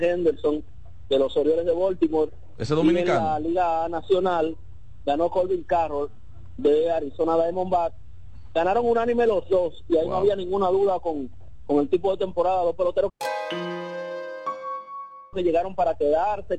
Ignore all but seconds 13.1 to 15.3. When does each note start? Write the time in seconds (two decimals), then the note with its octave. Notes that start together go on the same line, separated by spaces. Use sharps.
13.21 D#4 B4 C5 G#5
13.51 F3 F#7
14.46 C#6